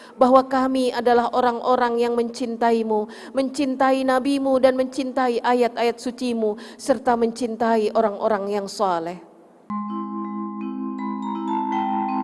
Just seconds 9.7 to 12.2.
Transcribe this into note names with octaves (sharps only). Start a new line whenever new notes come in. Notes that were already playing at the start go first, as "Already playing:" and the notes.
Already playing: G#3 C6
C4 E4
G#3
C4 E4
G#3 B5
A#5
C4 E4
A5
G#3 G5
C4